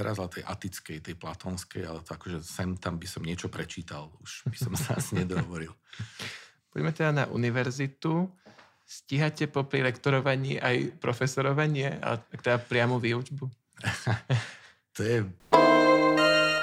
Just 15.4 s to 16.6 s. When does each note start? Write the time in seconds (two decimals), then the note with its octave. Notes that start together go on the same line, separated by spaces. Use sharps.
15.53 D#3 B3 E4 C5
16.17 D#5 F6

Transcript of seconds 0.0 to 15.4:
teraz, ale tej atickej, tej platonskej, ale to akože sem tam by som niečo prečítal, už by som sa asi nedohovoril. Poďme teda na univerzitu. Stíhate popri lektorovaní aj profesorovanie a teda priamu výučbu? to je